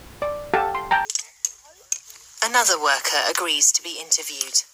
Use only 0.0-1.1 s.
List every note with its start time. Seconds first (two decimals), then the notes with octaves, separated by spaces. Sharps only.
0.22 D5
0.54 G4 A4 F5 F#5 A5
0.75 C6
0.91 G5 A5 A#5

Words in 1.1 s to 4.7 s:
Another worker agrees to be interviewed.